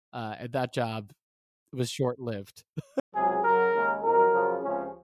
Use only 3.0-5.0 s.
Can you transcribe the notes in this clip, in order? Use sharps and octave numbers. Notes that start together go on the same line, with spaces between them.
C#2 C3 F#3 G#4
F#2 C#3 F#3 A#4
D#2 C#3 G#3
F2 D#3 F#3 A#4
F#2 C#3 F3
C#2 C3 F3 C#4